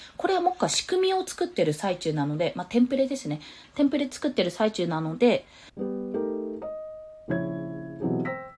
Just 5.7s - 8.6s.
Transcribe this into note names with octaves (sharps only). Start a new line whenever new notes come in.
G3 B3 G4
A3 D#4 G4 A#4
D#5
A#1 C#3 E4 C#5 G#6
B2 E3 F#3 C4 G4 G#4
C5 G5 E6 A#6 B6